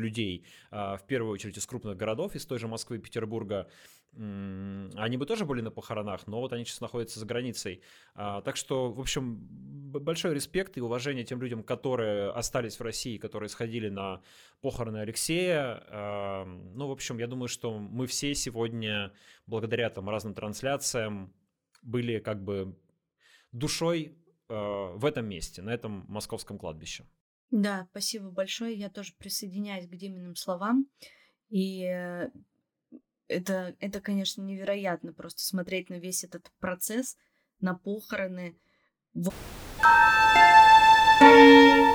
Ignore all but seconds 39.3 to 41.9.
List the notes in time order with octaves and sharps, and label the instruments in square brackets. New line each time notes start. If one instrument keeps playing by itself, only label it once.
[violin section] A5 [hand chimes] A#5 E6 G6
[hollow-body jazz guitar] F5
[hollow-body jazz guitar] C#4 [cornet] A#4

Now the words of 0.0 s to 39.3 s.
людей, э, в первую очередь из крупных городов, из той же Москвы и Петербурга, Петербурга, они бы тоже были на похоронах, но вот они сейчас находятся за границей. А, так что, в общем, большой респект и уважение тем людям, которые остались в России, которые сходили на похороны Алексея. А, ну, в общем, я думаю, что мы все сегодня, благодаря там разным трансляциям, были как бы душой а, в этом месте, на этом московском кладбище. Да, спасибо большое. Я тоже присоединяюсь к Диминым словам. И э, это, это, конечно, невероятно просто смотреть на весь этот процесс, на похороны в